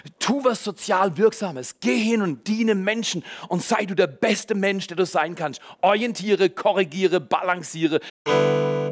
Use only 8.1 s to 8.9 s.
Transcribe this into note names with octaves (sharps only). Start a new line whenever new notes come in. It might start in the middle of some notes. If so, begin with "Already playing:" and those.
D3 G3 B3 E4